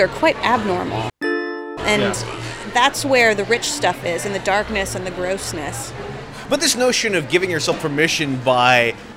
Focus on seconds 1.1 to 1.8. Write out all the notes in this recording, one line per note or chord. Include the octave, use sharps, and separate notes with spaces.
D4 F4 A4 A6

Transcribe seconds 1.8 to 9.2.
And Yeah. that's where the rich stuff is, in the darkness and the grossness. But this notion of giving yourself permission by